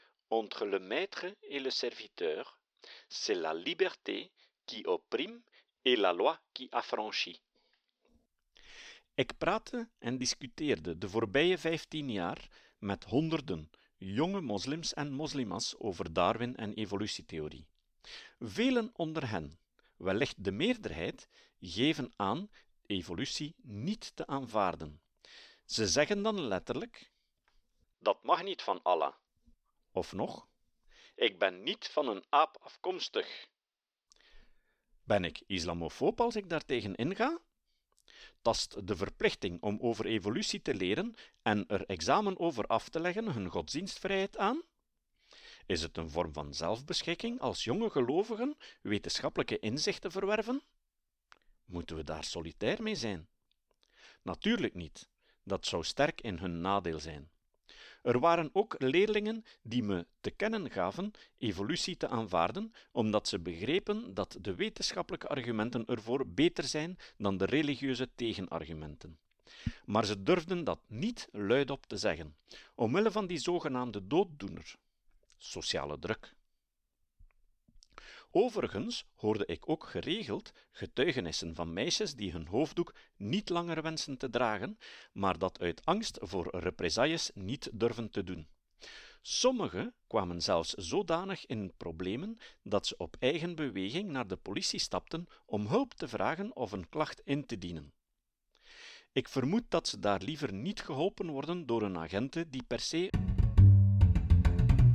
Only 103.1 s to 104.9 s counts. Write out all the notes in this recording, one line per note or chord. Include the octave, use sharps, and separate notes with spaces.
F#2
G#2
G#2
A2
G2
F2
E2
F2
F2
B2
C3
B2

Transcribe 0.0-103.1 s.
entre le maître et le serviteur, c'est la liberté qui opprime et la loi qui affranchit. Ik praatte en discuteerde de voorbije vijftien jaar met honderden jonge moslims en moslimas over Darwin en evolutietheorie. Velen onder hen, wellicht de meerderheid, geven aan evolutie niet te aanvaarden. Ze zeggen dan letterlijk: Dat mag niet van Allah. Of nog: Ik ben niet van een aap afkomstig. Ben ik islamofoob als ik daartegen inga? Tast de verplichting om over evolutie te leren en er examen over af te leggen hun godsdienstvrijheid aan? Is het een vorm van zelfbeschikking als jonge gelovigen wetenschappelijke inzichten verwerven? Moeten we daar solitair mee zijn? Natuurlijk niet. Dat zou sterk in hun nadeel zijn. Er waren ook leerlingen die me te kennen gaven evolutie te aanvaarden, omdat ze begrepen dat de wetenschappelijke argumenten ervoor beter zijn dan de religieuze tegenargumenten. Maar ze durfden dat niet luidop te zeggen, omwille van die zogenaamde dooddoener, sociale druk. Overigens hoorde ik ook geregeld getuigenissen van meisjes die hun hoofddoek niet langer wensen te dragen, maar dat uit angst voor represailles niet durven te doen. Sommigen kwamen zelfs zodanig in problemen dat ze op eigen beweging naar de politie stapten om hulp te vragen of een klacht in te dienen. Ik vermoed dat ze daar liever niet geholpen worden door een agente die per se